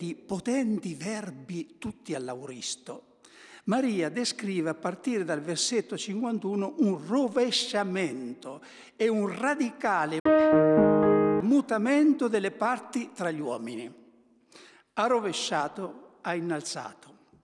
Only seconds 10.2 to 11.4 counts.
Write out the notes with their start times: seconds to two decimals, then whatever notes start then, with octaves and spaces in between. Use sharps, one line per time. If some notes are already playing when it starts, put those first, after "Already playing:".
10.25 D#4
10.52 D#3
10.77 G#3
11.03 G#4